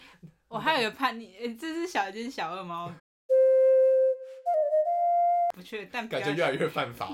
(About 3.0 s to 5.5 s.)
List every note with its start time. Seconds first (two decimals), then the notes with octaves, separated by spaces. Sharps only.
3.30 C5
4.46 F5
4.54 D#5
4.63 D5
4.71 D#5
4.85 F5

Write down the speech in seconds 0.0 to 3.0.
我还有个叛逆，诶这是小奸小恶吗？